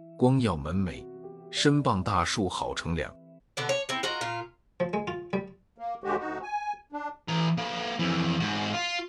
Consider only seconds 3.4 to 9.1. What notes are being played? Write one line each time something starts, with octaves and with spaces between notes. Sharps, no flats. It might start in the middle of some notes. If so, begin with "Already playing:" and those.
B2 D3 B3
C#5
C4 E4
F4 F#4 A#4 D#5
A#2 F4
F3
G#3
F4
G3
A#3
D#2 B2 D3 G#3 F#4 G4
D2 D#4 F#4
G#5
D4
E3 A#5
A#3 B4
F2 E3
G#2 F#4
F4